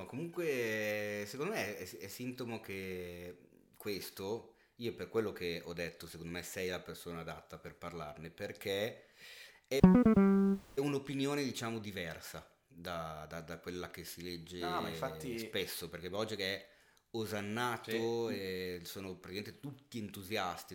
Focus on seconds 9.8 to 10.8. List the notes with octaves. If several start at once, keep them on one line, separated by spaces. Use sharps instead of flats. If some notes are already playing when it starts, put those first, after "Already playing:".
F#3
B3
A3
G3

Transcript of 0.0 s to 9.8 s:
comunque, secondo me è, è sintomo che questo, io per quello che ho detto, secondo me sei la persona adatta per parlarne, perché è